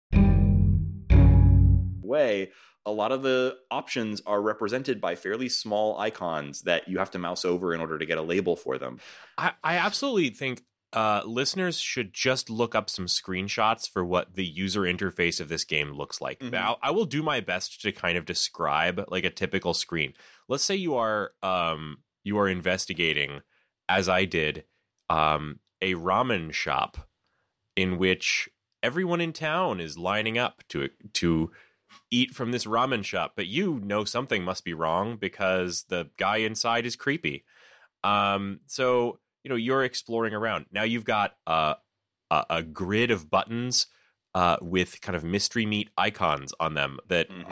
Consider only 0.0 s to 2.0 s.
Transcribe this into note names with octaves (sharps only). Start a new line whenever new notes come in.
F#1 D#2 G3
A#1 F#2 C#3